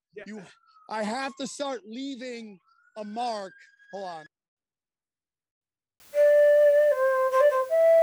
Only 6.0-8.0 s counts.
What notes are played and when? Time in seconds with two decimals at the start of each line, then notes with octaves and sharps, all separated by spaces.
6.14 D5
6.92 C5
7.31 C5
7.41 D5
7.50 C5
7.70 E5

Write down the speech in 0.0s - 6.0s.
Yeah. You I have to start leaving a mark. Hold on.